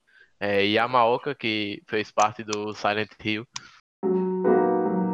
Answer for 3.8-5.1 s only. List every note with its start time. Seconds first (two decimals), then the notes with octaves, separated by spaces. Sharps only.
4.03 F#3
4.44 A#3 D#4 F#4 B4
4.85 F#3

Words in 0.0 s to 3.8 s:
é, Yamaoka, que fez parte do Silent Hill.